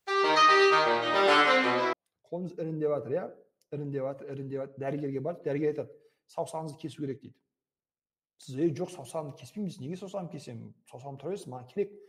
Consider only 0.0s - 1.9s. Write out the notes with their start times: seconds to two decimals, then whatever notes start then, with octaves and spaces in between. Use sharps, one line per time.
0.08 G4
0.24 D#3
0.36 D#5
0.49 G4
0.72 D#3
0.86 A#2
1.02 D#4
1.14 G3
1.28 D3
1.47 C4
1.63 B2
1.78 E4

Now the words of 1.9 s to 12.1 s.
Қолыңыз іріңдеп жатыр иә? Іріңдеп жатыр іріңдеп жатыр. Дәрігерге барып дәрігер айтады саусағыңызды кесу керек дейді. Сіз ей жоқ саусағымды кеспеймін дейсіз неге саусағымды кесемін саусағым тұра берсін маған керек.